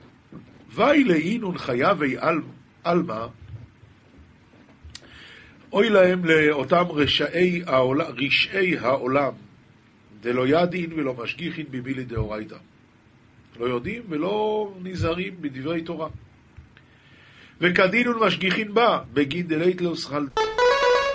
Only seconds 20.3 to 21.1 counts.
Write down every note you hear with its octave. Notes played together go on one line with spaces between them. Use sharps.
A4
B4
C#5
B4
C#5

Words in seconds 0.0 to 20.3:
ואי לאינון חייבי עלמא, אוי להם לאותם רשעי העולם, רשעי העולם, דלא ידין ולא משגיחין במילי דאורייתא. לא יודעים ולא נזהרים בדברי תורה. וכדין ומשגיחין בה, בגין דלית לא